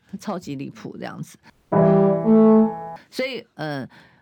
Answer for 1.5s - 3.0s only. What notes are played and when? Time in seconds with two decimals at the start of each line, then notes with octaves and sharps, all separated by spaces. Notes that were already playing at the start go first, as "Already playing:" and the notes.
1.72 E3 G3 E4
2.24 A3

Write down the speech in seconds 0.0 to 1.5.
超级离谱这样子。